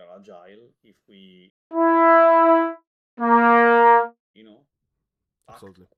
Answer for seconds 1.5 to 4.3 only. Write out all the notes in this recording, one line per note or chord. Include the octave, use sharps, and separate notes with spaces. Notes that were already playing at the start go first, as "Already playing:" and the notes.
E4
A#3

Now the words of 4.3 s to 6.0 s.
you know, absolutely